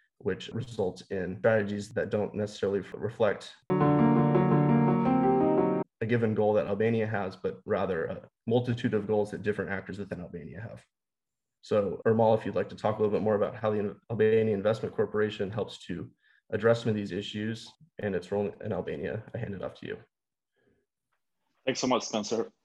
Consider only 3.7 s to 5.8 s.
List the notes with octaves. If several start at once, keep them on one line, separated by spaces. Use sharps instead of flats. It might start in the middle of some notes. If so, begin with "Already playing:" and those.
Already playing: D3 F#3
D3
A#3
D3
F#3
D3
A#3
F#3
C4
G4
D#4
F#3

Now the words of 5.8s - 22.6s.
a given goal that Albania has, but rather a multitude of goals that different actors within Albania have. So, Ermal, if you'd like to talk a little bit more about how the Albania Investment Corporation helps to address some of these issues and its role in Albania, I hand it off to you. Thanks so much, Spencer.